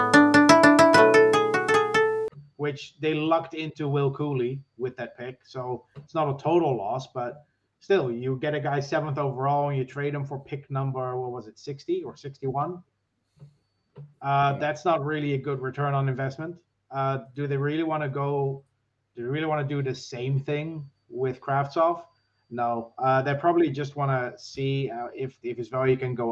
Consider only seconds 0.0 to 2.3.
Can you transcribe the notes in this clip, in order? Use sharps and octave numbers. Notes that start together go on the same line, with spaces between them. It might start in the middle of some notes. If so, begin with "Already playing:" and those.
Already playing: A2 G#3 B3
D4
D4
E4
D4
E4
B2 F#3 A3 B4
A4
G#4
F#4
A4
G#4
A4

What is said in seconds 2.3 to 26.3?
which they lucked into Will Cuylle with that pick. So it's not a total loss, but still, you get a guy seventh overall and you trade him for pick number, what was it, 60 or 61? Uh, that's not really a good return on investment. Uh, do they really want to go? Do they really want to do the same thing with Kravtsov? No, uh, they probably just want to see uh, if if his value can go